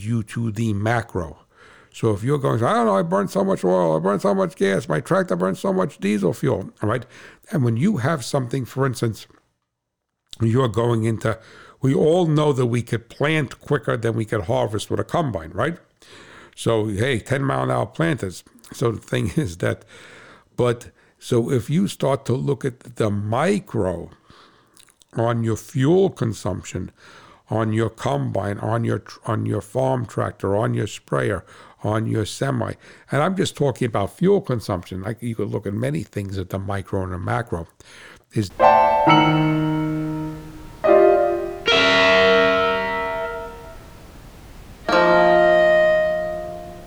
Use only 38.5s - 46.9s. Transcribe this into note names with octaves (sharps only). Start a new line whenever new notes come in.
C5 D5 E5 F#5 G5 A5
D#3 A#5 E6 C#7 F#7
F4 G4 D5 D#5
A#4 E5
F3 A#3 D#5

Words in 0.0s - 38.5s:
you to the macro. So if you're going, I don't know, I burned so much oil, I burned so much gas, my tractor burned so much diesel fuel, all right? And when you have something, for instance, you're going into, we all know that we could plant quicker than we could harvest with a combine, right? So, hey, 10 mile an hour planters. So the thing is that, but so if you start to look at the micro on your fuel consumption, on your combine, on your on your farm tractor, on your sprayer, on your semi. And I'm just talking about fuel consumption. Like you could look at many things at the micro and the macro. Is